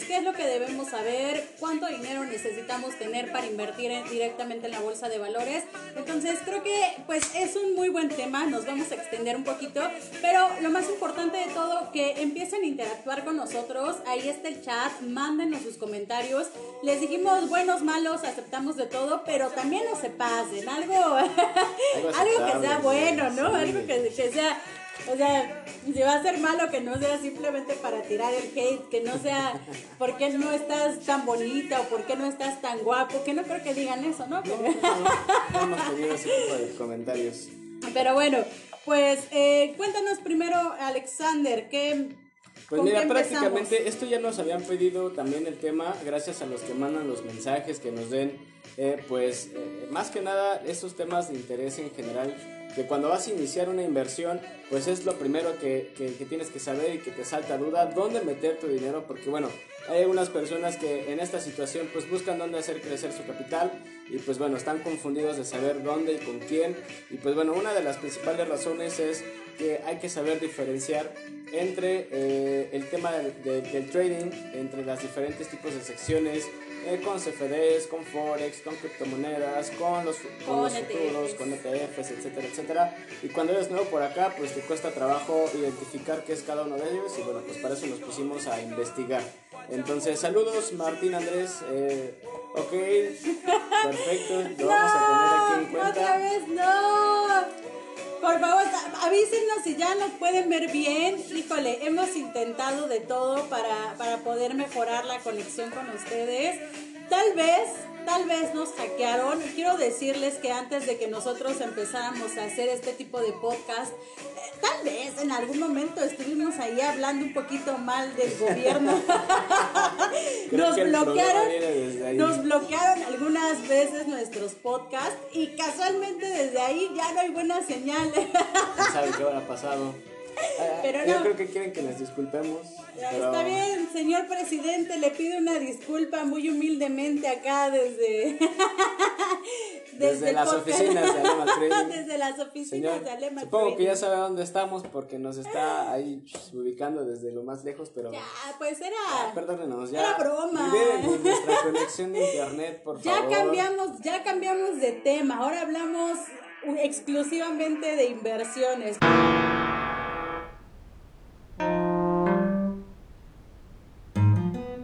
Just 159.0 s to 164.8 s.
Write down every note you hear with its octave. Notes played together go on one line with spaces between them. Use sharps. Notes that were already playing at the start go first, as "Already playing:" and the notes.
A1 D2 A#2 E3
F3 D#4
G3
G#2
F3
B3